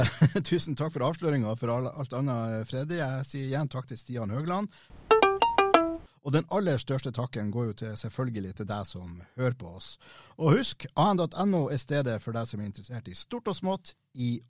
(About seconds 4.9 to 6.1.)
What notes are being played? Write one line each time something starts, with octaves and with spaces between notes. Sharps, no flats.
A4
G4
A#5
G4
E4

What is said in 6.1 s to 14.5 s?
Og den aller største takken går jo til, selvfølgelig til deg som hører på oss. Og husk, an.no er stedet for deg som er interessert i stort og smått i